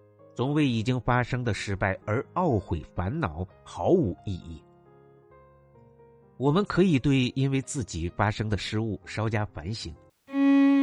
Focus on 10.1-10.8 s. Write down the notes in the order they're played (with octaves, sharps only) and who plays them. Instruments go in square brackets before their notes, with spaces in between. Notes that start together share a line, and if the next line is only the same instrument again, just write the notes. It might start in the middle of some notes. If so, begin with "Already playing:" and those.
[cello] C#4